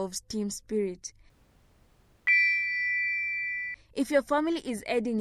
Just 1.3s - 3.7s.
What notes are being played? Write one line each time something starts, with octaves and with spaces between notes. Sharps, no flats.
B6 D7